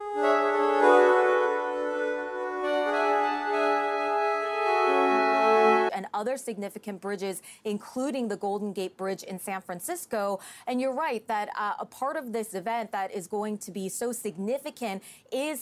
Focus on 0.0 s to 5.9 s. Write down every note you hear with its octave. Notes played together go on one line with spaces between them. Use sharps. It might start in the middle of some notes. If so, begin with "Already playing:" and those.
Already playing: G#4
D4
C#5 E5
G#4
A4 C#5
D4
F#4 B4
A4
D4
A4
D4
D4
F#4
D4
D4 D5 F#5
G#4
E5 G#5
D4
F#5 A5
G#4
D4 E5 G#5
G#4
G#4
G#4
A4
F#4
C#4
A3
A4
F#4